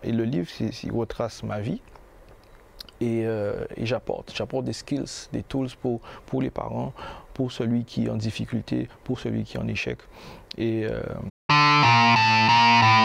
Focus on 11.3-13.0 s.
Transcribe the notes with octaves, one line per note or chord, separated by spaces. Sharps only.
D3
A#2
A2
A#2
A2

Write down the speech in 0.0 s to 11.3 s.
Et le livre, il retrace ma vie. Euh, et, j'apporte. J'apporte des skills, des tools pour, pour les parents, pour celui qui est en difficulté, pour celui qui est en échec. Et, euh,